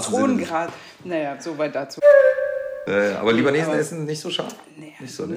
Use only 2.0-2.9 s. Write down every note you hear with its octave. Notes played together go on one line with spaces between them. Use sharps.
D5
C#5
C5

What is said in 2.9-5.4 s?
Äh, aber Libanesen Aber- essen nicht so scharf? Nee, Nicht so, ne?